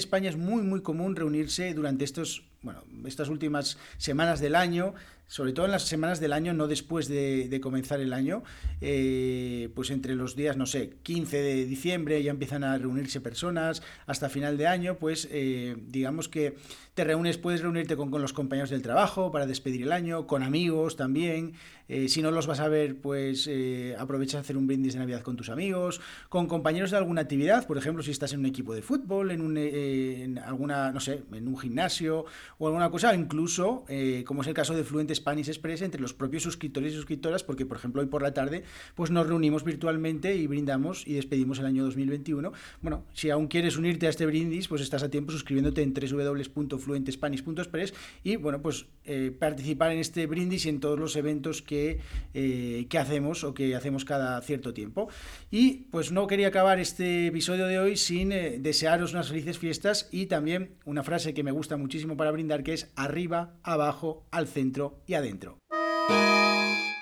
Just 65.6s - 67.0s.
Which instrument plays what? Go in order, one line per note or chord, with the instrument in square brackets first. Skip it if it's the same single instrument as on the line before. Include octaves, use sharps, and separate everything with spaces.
[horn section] E4 [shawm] D#5
[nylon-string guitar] G#3 F#4 A#4 [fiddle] G#5 D6